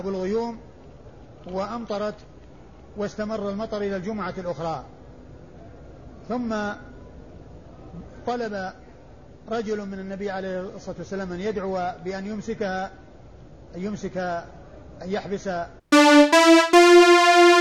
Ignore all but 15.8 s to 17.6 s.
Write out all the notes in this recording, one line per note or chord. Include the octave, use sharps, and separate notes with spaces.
D4
E4
F4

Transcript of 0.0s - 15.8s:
بالغيوم وأمطرت واستمر المطر إلى الجمعة الأخرى. ثم طلب رجل من النبي عليه الصلاة والسلام أن يدعو بأن يمسكها أن يمسك أن يحبس